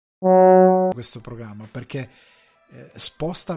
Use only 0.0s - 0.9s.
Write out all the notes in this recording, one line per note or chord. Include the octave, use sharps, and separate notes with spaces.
F#3